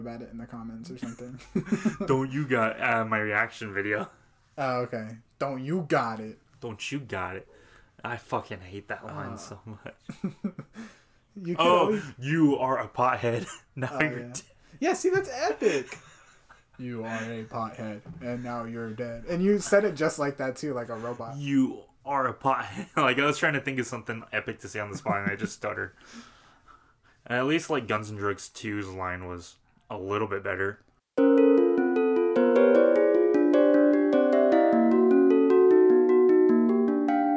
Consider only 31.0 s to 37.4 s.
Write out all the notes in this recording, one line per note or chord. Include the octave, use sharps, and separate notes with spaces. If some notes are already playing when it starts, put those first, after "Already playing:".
C#4 A#4 C5
A4
F4
C4
A4
F4
B3 A#4 C5
G4 B4 C#5
E4 C5 D5
G#4
F4
D4
G4 C5 D5
D4
G4
C4 C5 D5
G4 D5 E5
E4 D#5 F5
A#3
F#4
C#4
A4
F#4
D#4
B3
F#4
D#4
A#3
G4
D4
D4 F5 G5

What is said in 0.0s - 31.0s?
about it in the comments or something. Don't you got uh, my reaction video? oh, okay. Don't you got it? Don't you got it? I fucking hate that line Uh. so much. You Oh, always you are a pothead. Now Oh, you're yeah. dead. Yeah, see, that's epic. you are a pothead, and now you're dead. And you said it just like that too, like a robot. You are a pothead. like I was trying to think of something epic to say on the spot, and I just stuttered. And at least like Guns N' Drugs 2's line was a little bit better.